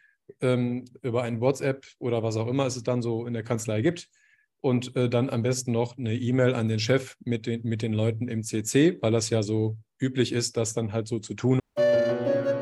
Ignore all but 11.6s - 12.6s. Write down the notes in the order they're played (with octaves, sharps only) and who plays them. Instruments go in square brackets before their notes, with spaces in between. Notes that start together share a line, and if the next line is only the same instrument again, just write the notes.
[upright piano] B2 [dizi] D5
[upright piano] A#2
B2
[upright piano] C#3 [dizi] C#5
[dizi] C#5